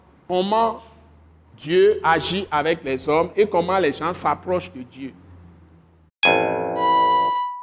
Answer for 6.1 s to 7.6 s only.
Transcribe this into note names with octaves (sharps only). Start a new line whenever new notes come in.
A1 F2 G#5
B5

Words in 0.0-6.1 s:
comment Dieu agit avec les hommes et comment les gens s'approchent de Dieu.